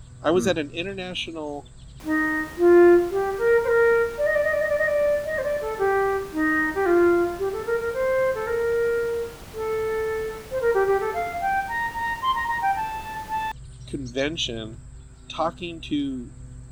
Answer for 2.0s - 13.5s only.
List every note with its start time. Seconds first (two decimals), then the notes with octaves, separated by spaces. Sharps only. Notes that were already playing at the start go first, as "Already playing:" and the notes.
2.04 D#4
2.57 F4
3.11 G4
3.38 A#4
3.64 C5
3.68 A#4
4.18 D5
4.26 D#5
4.35 D5
4.44 D#5
4.53 D5
4.61 D#5
4.69 D5
4.78 D#5
4.87 D5
5.25 D#5
5.38 C5
5.43 D5
5.61 A4
5.79 G4
6.32 D#4
6.75 G4
6.86 F4
7.39 G4
7.53 A4
7.66 A#4
7.80 A#4
7.93 C5
8.35 A4
8.47 A#4
9.54 A4
10.51 C5
10.61 A#4
10.74 G4
10.87 G4
11.01 A4
11.14 F5
11.41 G5
11.68 A#5
11.95 A#5
12.22 C6
12.35 A#5
12.48 A#5
12.62 G5
12.76 A5
13.29 A5